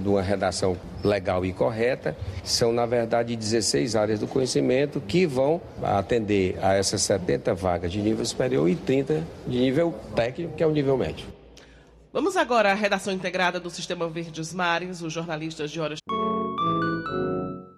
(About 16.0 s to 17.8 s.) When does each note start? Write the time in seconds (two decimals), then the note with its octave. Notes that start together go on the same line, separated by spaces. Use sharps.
16.09 F#2 C#3 F#3 A3 C#6
16.58 A1 G#2 E3 D6
16.82 F#6
17.06 G#1 F#2 C#3 F#3 B3 E6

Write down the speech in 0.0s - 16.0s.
de uma redação legal e correta. São, na verdade, 16 áreas do conhecimento que vão atender a essas 70 vagas de nível superior e 30 de nível técnico, que é o nível médio. Vamos agora à redação integrada do Sistema Verdes Mares. O jornalista Gioras